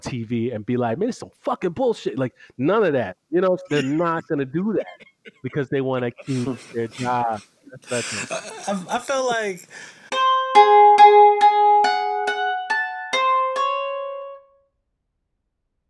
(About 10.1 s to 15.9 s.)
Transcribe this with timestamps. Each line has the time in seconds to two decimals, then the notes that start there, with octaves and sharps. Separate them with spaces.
10.12 C5
10.55 G#4
10.98 G#4
11.41 G#4
11.84 F#5
12.27 F#5
12.70 A5
13.13 C5
13.56 C#5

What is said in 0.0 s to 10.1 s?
TV and be like, man, it's some fucking bullshit. Like none of that. You know, they're not gonna do that because they want to keep their job. That's, that's I, I felt like